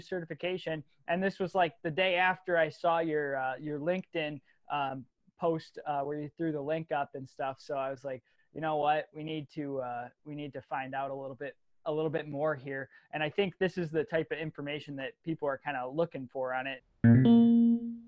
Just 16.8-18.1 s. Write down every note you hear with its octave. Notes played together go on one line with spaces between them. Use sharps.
A#2
C3
A#3